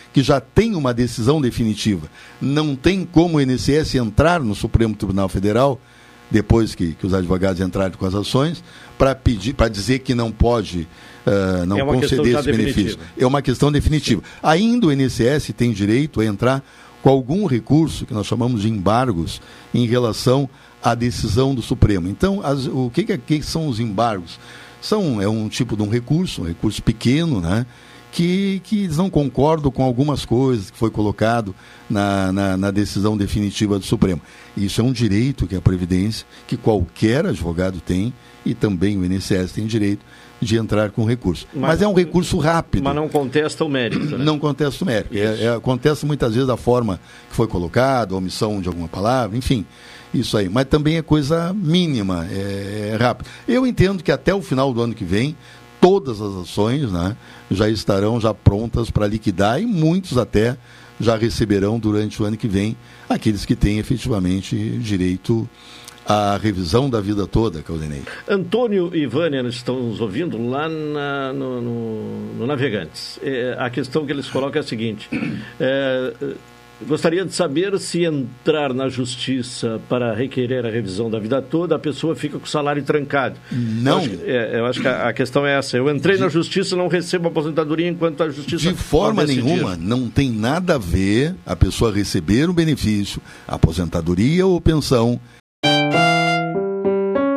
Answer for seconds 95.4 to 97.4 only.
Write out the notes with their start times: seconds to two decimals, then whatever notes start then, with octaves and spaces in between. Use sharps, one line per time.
95.63 D3 G5
95.94 E3 F5
96.55 G3
96.85 G3
97.15 C#4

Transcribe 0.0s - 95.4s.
que já tem uma decisão definitiva. Não tem como o INSS entrar no Supremo Tribunal Federal, depois que, que os advogados entrarem com as ações, para pedir, para dizer que não pode uh, não é conceder esse benefício. É uma questão definitiva. Ainda o INSS tem direito a entrar com algum recurso, que nós chamamos de embargos, em relação à decisão do Supremo. Então, as, o que, que, que, são os embargos? São, é um tipo de um recurso, um recurso pequeno, né? Que, que eles não concordam com algumas coisas que foi colocado na, na, na decisão definitiva do Supremo. Isso é um direito que a Previdência, que qualquer advogado tem, e também o INSS tem direito de entrar com recurso. Mas, mas, é um recurso rápido. Mas não contesta o mérito. Né? Não contesta o mérito. É, é, contesta muitas vezes a forma que foi colocada, a omissão de alguma palavra, enfim. Isso aí. Mas também é coisa mínima, é, é rápido. Eu entendo que até o final do ano que vem, todas as ações né, já estarão já prontas para liquidar e muitos até já receberão durante o ano que vem aqueles que têm efetivamente direito a revisão da vida toda, Claudinei. Antônio e Vânia estão nos ouvindo lá na, no, no, no, Navegantes. É, a questão que eles colocam é a seguinte: é, gostaria de saber se entrar na justiça para requerer a revisão da vida toda, a pessoa fica com o salário trancado. Não. Eu acho, é, eu acho que a, a, questão é essa. Eu entrei de, na justiça não recebo aposentadoria enquanto a justiça. De forma nenhuma, não tem nada a ver a pessoa receber um benefício, aposentadoria ou pensão